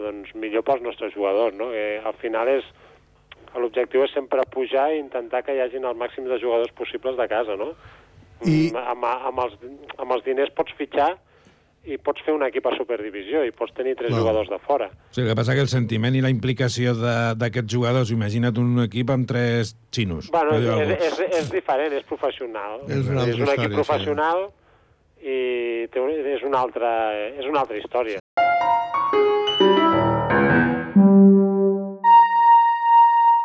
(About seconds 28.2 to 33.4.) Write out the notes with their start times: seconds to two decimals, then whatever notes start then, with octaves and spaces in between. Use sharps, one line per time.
28.37 F5
28.61 A#5
28.94 C#6
29.13 G#4
29.47 F#7
29.60 G3
29.77 E4
29.92 D#1
30.30 C#2
30.50 E2
30.96 G3
32.04 A#5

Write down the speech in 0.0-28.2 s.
doncs millor pels nostres jugadors, no? Que al final és l'objectiu és sempre pujar i intentar que hi hagin el màxim de jugadors possibles de casa, no? I- Mm, Amb, amb, els, amb els diners pots fitxar i pots fer un equip a superdivisió i pots tenir tres Clar. jugadors de fora. Sí, el que passa que el sentiment i la implicació d'aquests jugadors, imagina't un equip amb tres xinos. Bueno, és, és, és, és diferent, és professional. És una és un equip història, professional i té és, una altra, és una altra història.